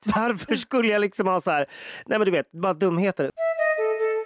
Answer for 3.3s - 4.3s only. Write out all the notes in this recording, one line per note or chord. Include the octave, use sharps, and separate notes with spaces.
E5
D#5
A4
A4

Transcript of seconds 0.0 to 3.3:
varför skulle jag liksom ha så här, nej men du vet, bara dumheter.